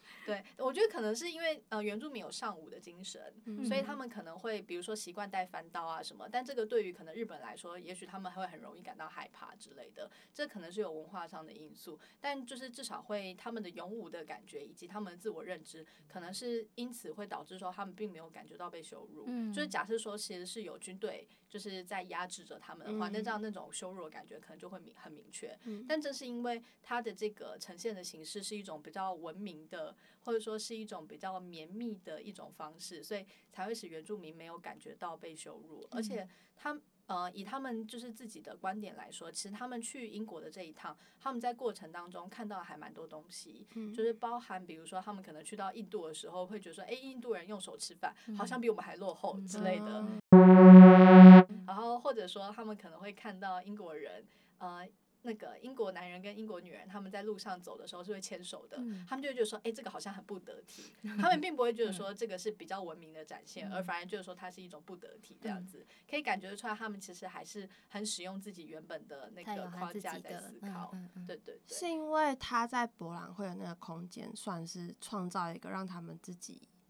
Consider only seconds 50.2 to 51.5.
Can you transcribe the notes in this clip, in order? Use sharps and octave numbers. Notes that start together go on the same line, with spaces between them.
F#3